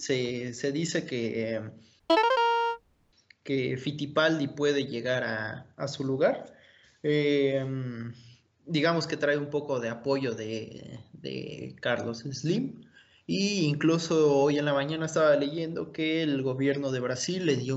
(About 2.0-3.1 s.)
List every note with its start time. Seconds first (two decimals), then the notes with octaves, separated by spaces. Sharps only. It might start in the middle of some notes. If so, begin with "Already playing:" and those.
2.10 E4
2.16 A4
2.23 A#4
2.30 C5
2.37 A#4